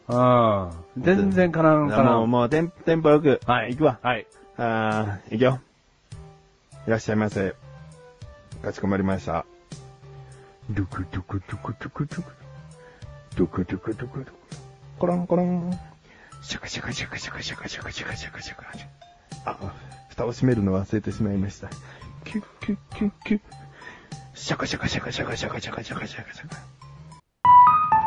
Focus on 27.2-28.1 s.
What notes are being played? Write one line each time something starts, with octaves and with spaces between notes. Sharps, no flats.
B5
D#6
A5